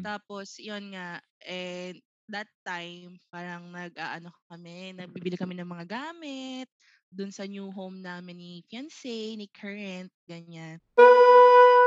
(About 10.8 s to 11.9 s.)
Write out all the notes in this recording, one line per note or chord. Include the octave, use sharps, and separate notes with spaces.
B4